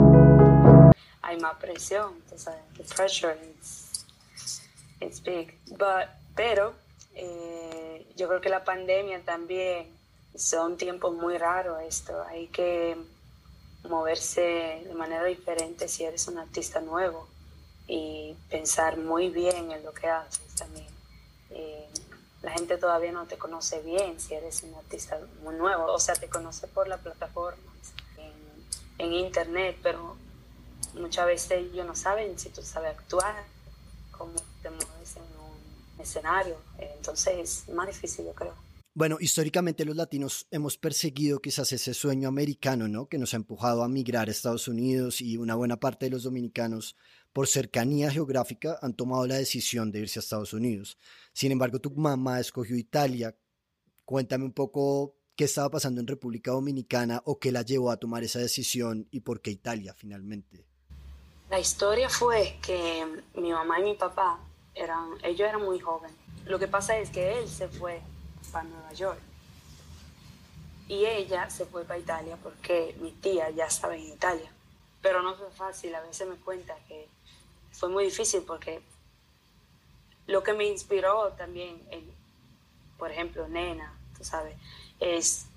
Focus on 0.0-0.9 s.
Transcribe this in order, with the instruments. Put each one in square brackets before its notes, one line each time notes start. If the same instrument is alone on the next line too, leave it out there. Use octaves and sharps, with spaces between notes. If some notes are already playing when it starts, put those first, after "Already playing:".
Already playing: [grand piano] C#2 C#3 E3 G#3
B4
G#4
C#2 C#3 E3 G#3 E4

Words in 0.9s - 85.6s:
hay más presión, entonces the pressure is it's big. But, pero eh, yo creo que la pandemia también son tiempos muy raros esto, hay que moverse de manera diferente si eres un artista nuevo y pensar muy bien en lo que haces también. Eh, la gente todavía no te conoce bien si eres un artista muy nuevo, o sea, te conoce por la plataforma en internet, pero muchas veces ellos no saben si tú sabes actuar, cómo te mueves en un escenario. Entonces es más difícil, yo creo. Bueno, históricamente los latinos hemos perseguido quizás ese sueño americano, ¿no? Que nos ha empujado a migrar a Estados Unidos y una buena parte de los dominicanos, por cercanía geográfica, han tomado la decisión de irse a Estados Unidos. Sin embargo, tu mamá escogió Italia. Cuéntame un poco qué estaba pasando en República Dominicana o qué la llevó a tomar esa decisión y por qué Italia finalmente. La historia fue que mi mamá y mi papá eran, ellos eran muy jóvenes. Lo que pasa es que él se fue para Nueva York y ella se fue para Italia porque mi tía ya estaba en Italia. Pero no fue fácil, a veces me cuenta que fue muy difícil porque lo que me inspiró también, en, por ejemplo, Nena, tú sabes, es